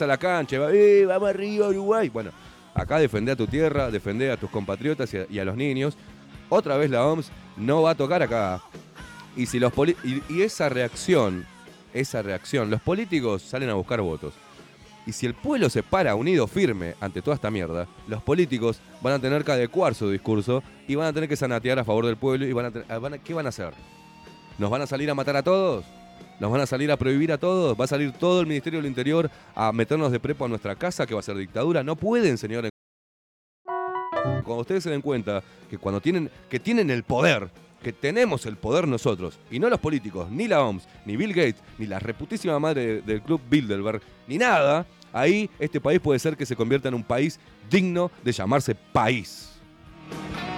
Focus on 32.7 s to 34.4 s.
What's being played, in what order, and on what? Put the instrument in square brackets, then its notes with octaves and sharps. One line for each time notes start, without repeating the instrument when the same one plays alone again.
[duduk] F#4 [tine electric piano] F5 B5
[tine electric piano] B5
[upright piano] E4 D5
[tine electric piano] G2 C3 [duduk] C#4